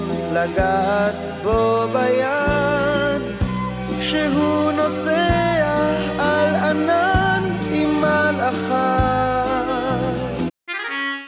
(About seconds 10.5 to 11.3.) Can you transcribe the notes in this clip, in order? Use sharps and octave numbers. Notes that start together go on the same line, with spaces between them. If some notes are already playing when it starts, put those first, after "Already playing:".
F4
G4
G#4
A#4
C#4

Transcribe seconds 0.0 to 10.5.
לגעת בו ביד, כשהוא נוסע על ענן עם מלאכיו,